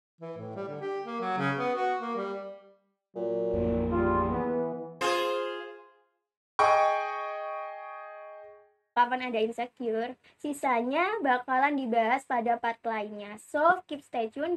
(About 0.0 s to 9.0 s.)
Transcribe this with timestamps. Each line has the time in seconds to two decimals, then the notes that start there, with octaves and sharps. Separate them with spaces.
0.21 E3
0.37 A2
0.56 G3
0.68 D3
0.81 G4
1.04 A#3
1.20 F#3
1.37 C#3
1.57 B3
1.75 F#4
2.00 A#3
2.15 G3
3.16 A#2 F#3
3.54 A1 F2 A#3
3.91 G3 F4 G#4
4.30 E3 B3
5.01 F4 G#4 C5
6.59 G#4 D#5 G5 C#6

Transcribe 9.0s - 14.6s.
kapan ada insecure. Sisanya bakalan dibahas pada part lainnya. So, keep stay tune